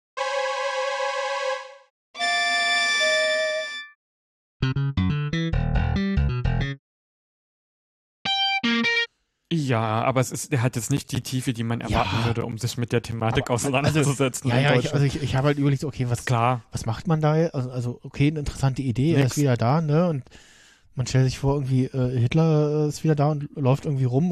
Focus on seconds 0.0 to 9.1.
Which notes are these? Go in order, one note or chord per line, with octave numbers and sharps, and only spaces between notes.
C5 C#5 G#5 B5
F5 D6 A6
D#5
C3
C#3
F#2
D3
E3
D#1
D#1
G3
C#2
B2
E1
C#3
G5
A#3
A#4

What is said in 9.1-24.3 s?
Ja, aber es ist, er hat jetzt nicht die Tiefe, die man erwarten Ja. würde, um sich mit der Thematik Aber- auseinanderzusetzen. ja, in ja, ich, also ich, ich habe halt überlegt, okay, was Klar. was macht man da? Also, also okay, eine interessante Idee, er Nix. ist wieder da, ne? Und man stellt sich vor, irgendwie äh, Hitler äh, ist wieder da und läuft irgendwie rum